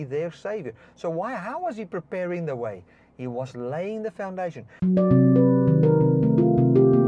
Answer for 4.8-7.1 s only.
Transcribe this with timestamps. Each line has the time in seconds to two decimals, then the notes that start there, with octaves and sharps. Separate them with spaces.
4.82 F#3
4.97 D5
5.11 C3
5.36 B4
5.68 D#3
5.83 A#4
6.01 C3
6.23 A3
6.38 F4
6.58 C3
6.76 G4
6.93 A#3